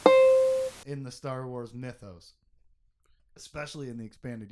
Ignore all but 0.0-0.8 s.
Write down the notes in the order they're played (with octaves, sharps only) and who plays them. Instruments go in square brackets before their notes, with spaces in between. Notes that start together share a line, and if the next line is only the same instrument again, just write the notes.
[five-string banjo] C5